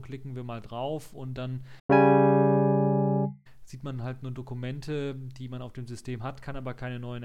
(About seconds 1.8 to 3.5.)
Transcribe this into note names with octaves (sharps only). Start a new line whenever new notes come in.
C#3 G3 G#5